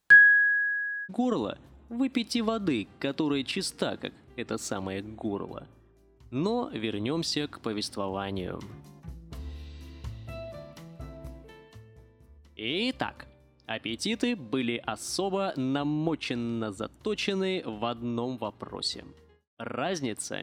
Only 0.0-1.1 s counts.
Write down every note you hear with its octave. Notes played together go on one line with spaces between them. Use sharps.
G#6